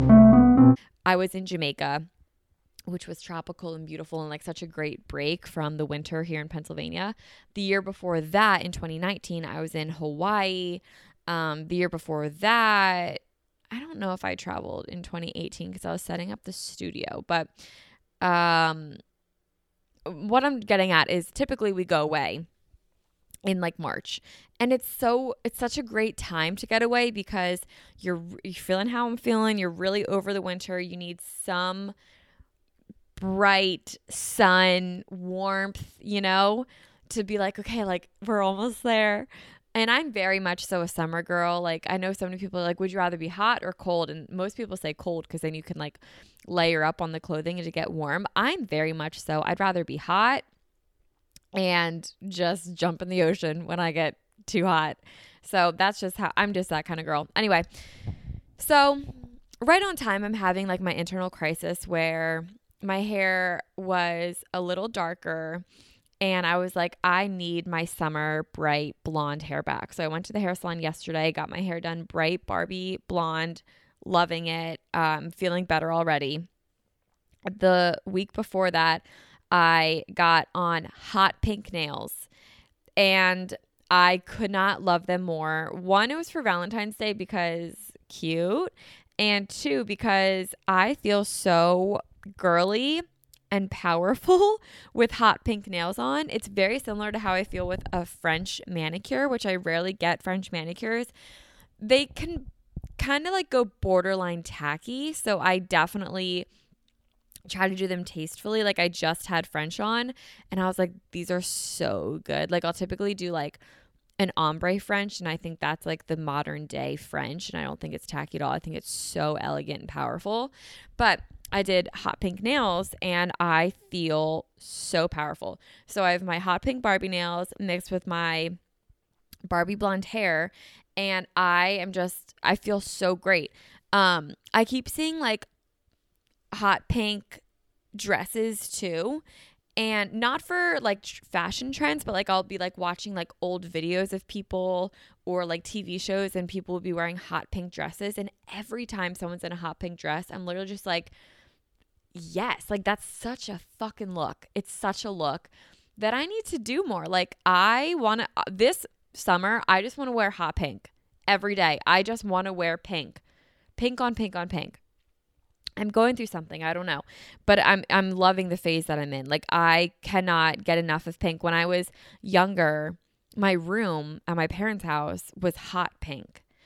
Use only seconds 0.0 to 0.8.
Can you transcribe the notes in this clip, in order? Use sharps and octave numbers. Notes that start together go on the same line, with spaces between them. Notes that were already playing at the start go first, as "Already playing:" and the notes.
Already playing: C2 C3
A3
B3
B2 C4